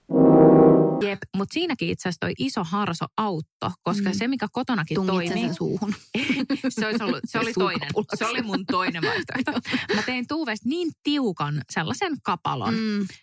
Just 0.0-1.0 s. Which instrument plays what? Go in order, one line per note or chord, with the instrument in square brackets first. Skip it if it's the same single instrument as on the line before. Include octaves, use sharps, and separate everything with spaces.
[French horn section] D#3 E3 F#3 G3 A#3 C4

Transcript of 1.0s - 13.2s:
Jep, mutta siinäkin itse asiassa toi iso harso autto, koska mm. se mikä kotonakin Tungit toimii. sen suuhun. se, olisi ollut, se oli toinen. Se oli mun toinen vaihtoehto. Mä tein Tuuvesta niin tiukan sellaisen kapalon mm.